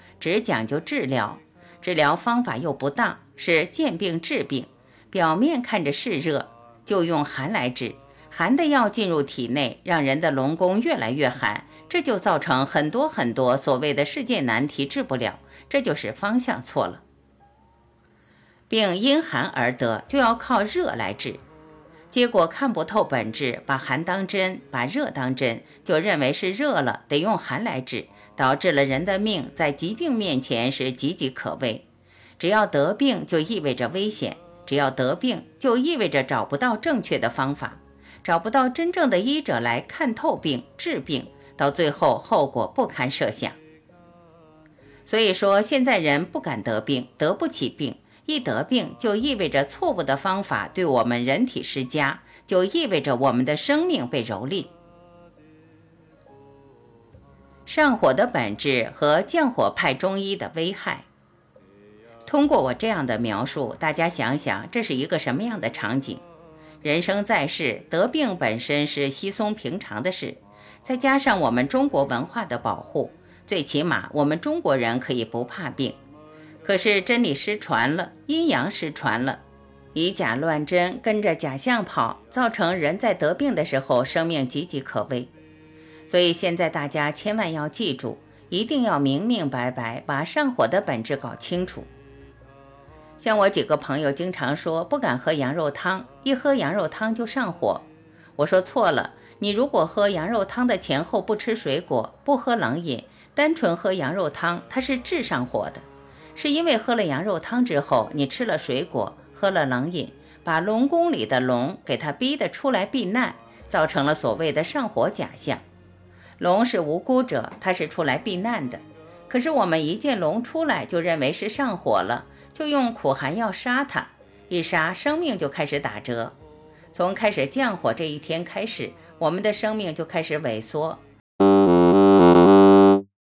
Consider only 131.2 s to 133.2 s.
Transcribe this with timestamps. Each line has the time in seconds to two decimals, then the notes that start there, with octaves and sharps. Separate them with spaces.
131.40 G2
131.67 F2
131.93 G2
132.19 F2
132.35 F2
132.46 G2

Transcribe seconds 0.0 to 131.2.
只讲究治疗，治疗方法又不当，是见病治病，表面看着是热。就用寒来治，寒的药进入体内，让人的龙宫越来越寒，这就造成很多很多所谓的世界难题治不了，这就是方向错了。病因寒而得，就要靠热来治，结果看不透本质，把寒当真，把热当真，就认为是热了，得用寒来治，导致了人的命在疾病面前是岌岌可危。只要得病，就意味着危险。只要得病，就意味着找不到正确的方法，找不到真正的医者来看透病治病，到最后后果不堪设想。所以说，现在人不敢得病，得不起病，一得病就意味着错误的方法对我们人体施加，就意味着我们的生命被蹂躏。上火的本质和降火派中医的危害。通过我这样的描述，大家想想，这是一个什么样的场景？人生在世，得病本身是稀松平常的事，再加上我们中国文化的保护，最起码我们中国人可以不怕病。可是真理失传了，阴阳失传了，以假乱真，跟着假象跑，造成人在得病的时候生命岌岌可危。所以现在大家千万要记住，一定要明明白白把上火的本质搞清楚。像我几个朋友经常说不敢喝羊肉汤，一喝羊肉汤就上火。我说错了，你如果喝羊肉汤的前后不吃水果，不喝冷饮，单纯喝羊肉汤，它是治上火的，是因为喝了羊肉汤之后，你吃了水果，喝了冷饮，把龙宫里的龙给它逼得出来避难，造成了所谓的上火假象。龙是无辜者，它是出来避难的，可是我们一见龙出来，就认为是上火了。就用苦寒药杀它，一杀生命就开始打折。从开始降火这一天开始，我们的生命就开始萎缩。